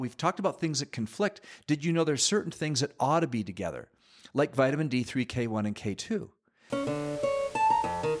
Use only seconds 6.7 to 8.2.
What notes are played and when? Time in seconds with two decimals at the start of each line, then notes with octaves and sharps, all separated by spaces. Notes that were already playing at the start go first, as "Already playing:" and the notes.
6.72 C#4
6.87 D3
7.23 C#5
7.55 A5
7.70 A#5
7.84 F2
8.03 D#3